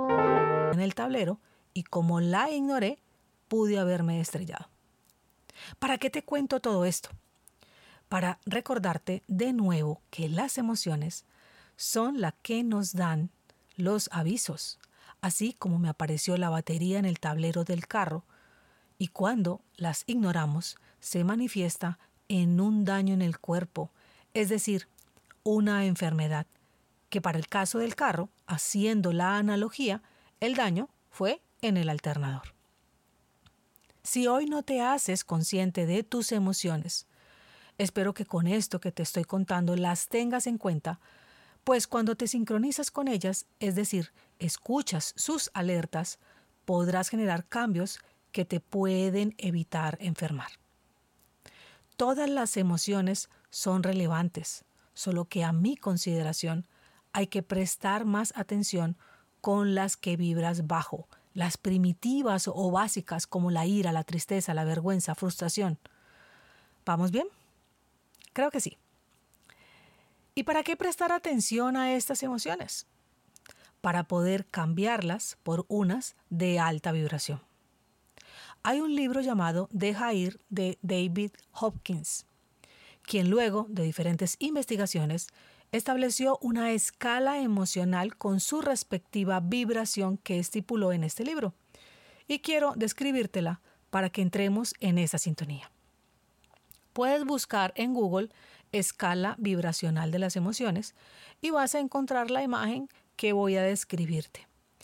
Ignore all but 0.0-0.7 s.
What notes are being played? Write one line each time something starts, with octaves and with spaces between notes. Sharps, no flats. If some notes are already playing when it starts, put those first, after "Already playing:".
Already playing: C4
D#3 A#4
A4
D#3 G4
A4
D#3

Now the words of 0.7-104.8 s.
en el tablero y como la ignoré, pude haberme estrellado. ¿Para qué te cuento todo esto? Para recordarte de nuevo que las emociones son las que nos dan los avisos, así como me apareció la batería en el tablero del carro, y cuando las ignoramos se manifiesta en un daño en el cuerpo, es decir, una enfermedad, que para el caso del carro, haciendo la analogía, el daño fue en el alternador. Si hoy no te haces consciente de tus emociones, espero que con esto que te estoy contando las tengas en cuenta pues cuando te sincronizas con ellas, es decir, escuchas sus alertas, podrás generar cambios que te pueden evitar enfermar. Todas las emociones son relevantes, solo que a mi consideración hay que prestar más atención con las que vibras bajo, las primitivas o básicas como la ira, la tristeza, la vergüenza, frustración. ¿Vamos bien? Creo que sí. ¿Y para qué prestar atención a estas emociones? Para poder cambiarlas por unas de alta vibración. Hay un libro llamado Deja ir de David Hopkins, quien luego de diferentes investigaciones estableció una escala emocional con su respectiva vibración que estipuló en este libro. Y quiero describírtela para que entremos en esa sintonía. Puedes buscar en Google escala vibracional de las emociones y vas a encontrar la imagen que voy a describirte